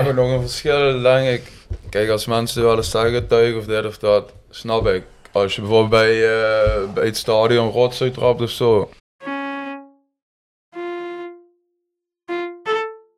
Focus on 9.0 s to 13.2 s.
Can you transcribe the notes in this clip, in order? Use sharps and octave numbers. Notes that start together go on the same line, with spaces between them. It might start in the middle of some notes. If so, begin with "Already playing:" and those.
C#4
F4
F4
A4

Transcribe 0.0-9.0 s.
hebben nog een verschil, denk ik. Kijk, als mensen wel eens zeggen of dit of dat, snap ik. Als je bijvoorbeeld bij, eh, bij het stadion rots uittrapt of zo.